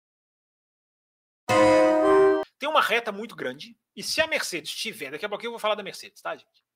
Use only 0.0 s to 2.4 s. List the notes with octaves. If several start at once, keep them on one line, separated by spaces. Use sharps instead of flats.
D#4 F4 C5 D#5 F#5 B5
G4 C6